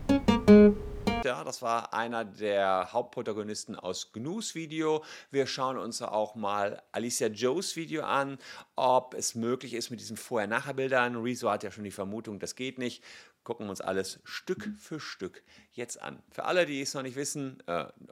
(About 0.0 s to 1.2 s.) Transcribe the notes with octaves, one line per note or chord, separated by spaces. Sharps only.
C#4
A#3
G#3
A#3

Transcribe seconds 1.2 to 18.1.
Ja, das war einer der Hauptprotagonisten aus Gnus Video. Wir schauen uns auch mal Alicia Joes Video an, ob es möglich ist mit diesen Vorher-Nachher-Bildern. Rezo hat ja schon die Vermutung, das geht nicht gucken wir uns alles Stück für Stück jetzt an. Für alle, die es noch nicht wissen, äh,